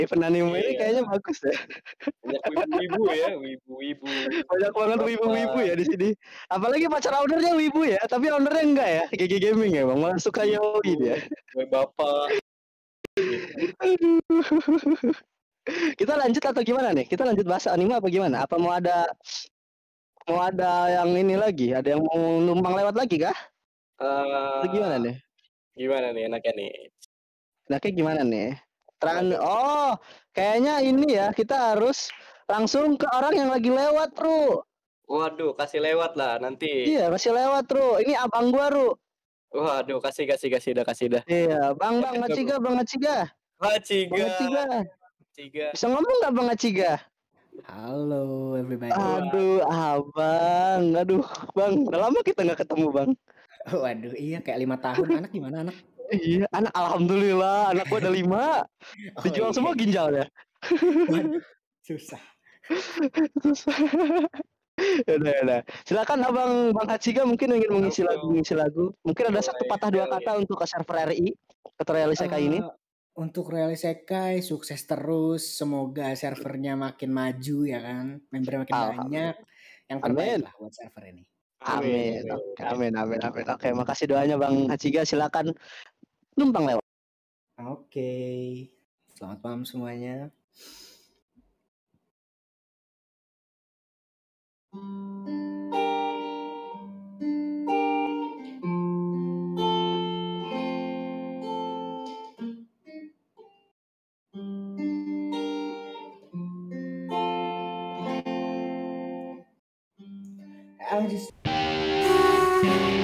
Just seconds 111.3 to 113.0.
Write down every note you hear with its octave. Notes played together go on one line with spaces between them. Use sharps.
D#3 G4
F#4
G3 C#4